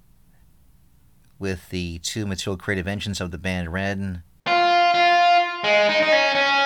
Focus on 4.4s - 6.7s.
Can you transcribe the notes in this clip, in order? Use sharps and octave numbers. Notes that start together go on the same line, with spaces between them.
F4
F4
G#3
D#4
D#4
C#4
C#4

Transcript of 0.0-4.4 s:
with the two material creative engines of the band Red